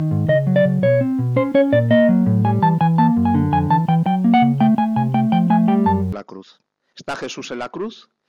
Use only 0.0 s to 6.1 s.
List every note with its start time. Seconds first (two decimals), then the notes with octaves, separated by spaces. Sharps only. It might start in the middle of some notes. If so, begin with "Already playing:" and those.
Already playing: D#3
0.11 G#2
0.28 C#3 D#5
0.47 F#3
0.56 D5
0.65 C#3
0.82 B2 C#5
1.01 C4
1.19 B2
1.36 C#4 C5
1.54 C#4 C#5
1.72 A#2 D5
1.90 A#3 D#5
2.09 F#3
2.26 A2
2.45 G3 G#5
2.62 E3 A5
2.81 E3 G#5
2.98 A#3 A5
3.17 F#2
3.25 G#5
3.34 D3
3.52 F2 G#5
3.70 E3 A5
3.88 E3 G5
4.06 F#3 G5
4.24 A#3
4.34 F#5
4.42 C#3
4.60 A3 G5
4.78 A3 G#5
4.96 C3 G#5
5.14 A3 G5
5.32 F3 G5
5.50 A3 G#5
5.68 G3 G5
5.86 F#2 A5